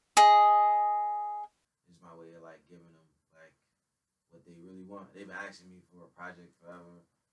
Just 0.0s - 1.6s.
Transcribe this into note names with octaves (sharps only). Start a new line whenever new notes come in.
G#4 D#5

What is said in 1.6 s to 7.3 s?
It's my way of like giving them like what they really want. They've been asking me for a project forever.